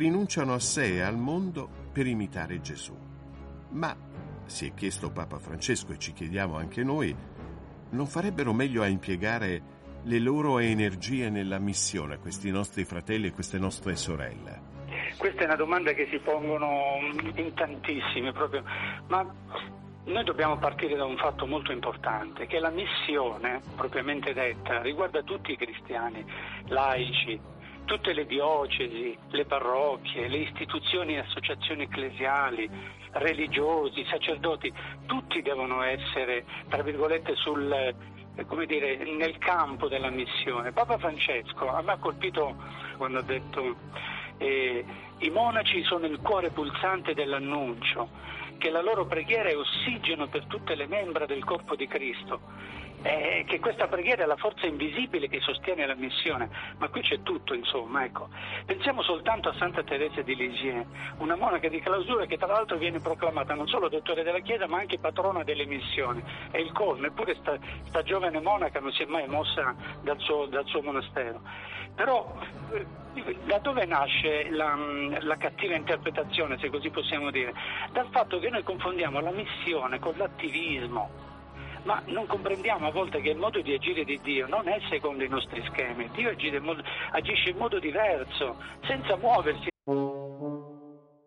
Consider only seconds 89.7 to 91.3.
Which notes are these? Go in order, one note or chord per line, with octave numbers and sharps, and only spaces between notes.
C#3
D3